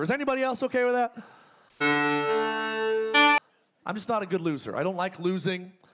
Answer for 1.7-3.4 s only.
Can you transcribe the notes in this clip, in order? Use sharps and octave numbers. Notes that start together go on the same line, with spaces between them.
D3
A3
D4